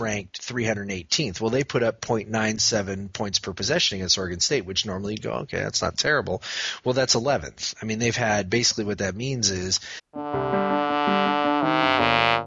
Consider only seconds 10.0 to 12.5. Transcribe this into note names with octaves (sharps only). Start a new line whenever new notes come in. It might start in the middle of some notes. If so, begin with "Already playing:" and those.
D3 D4
C2
G3
D4
D4
G3
D4
D4
C3 D#3
G2
G1 A#2
G1